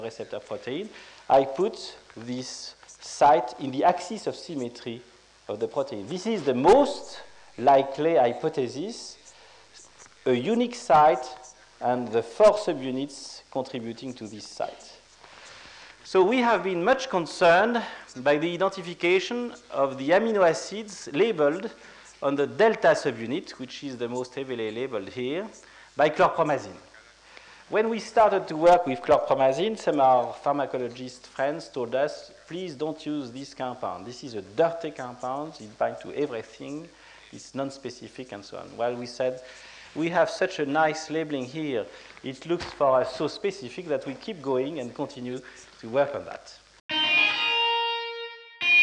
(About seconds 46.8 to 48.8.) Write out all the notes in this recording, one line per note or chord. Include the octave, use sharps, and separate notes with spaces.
D#4
F4
G#4
A#4
F4